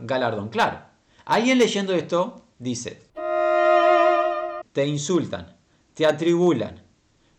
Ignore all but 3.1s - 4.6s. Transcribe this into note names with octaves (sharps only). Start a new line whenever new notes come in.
F4 D#5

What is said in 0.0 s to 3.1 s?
galardón. Claro, alguien leyendo esto dice,